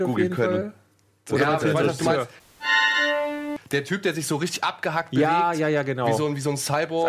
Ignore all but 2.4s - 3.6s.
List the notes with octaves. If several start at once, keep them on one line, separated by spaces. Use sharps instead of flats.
A5 C6 F6 F#6 A6 A#6
D4